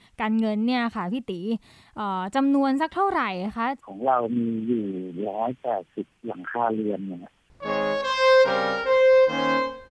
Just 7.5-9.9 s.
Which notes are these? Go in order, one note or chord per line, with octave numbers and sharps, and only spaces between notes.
D#3 G#3 C4 C#5
C5
C#3 G3 C4 A#4
C5
D#3 A#3 C#4 C5